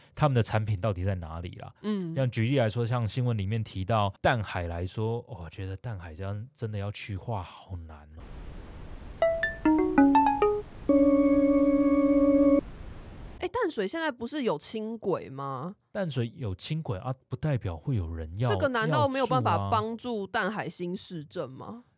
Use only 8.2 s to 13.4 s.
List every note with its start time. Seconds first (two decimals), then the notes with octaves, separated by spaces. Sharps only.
9.22 E5
9.43 A6
9.65 D#4
9.79 F#4
9.98 C#4
10.15 A5
10.26 G#5
10.42 G#4
10.89 C#4 D4 C#5